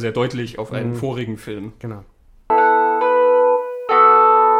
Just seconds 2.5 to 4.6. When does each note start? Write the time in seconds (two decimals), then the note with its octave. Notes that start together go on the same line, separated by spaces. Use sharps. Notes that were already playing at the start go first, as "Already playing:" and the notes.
Already playing: B3 E4 A4
2.58 F#5
3.01 B4
3.89 B3 F#4 A4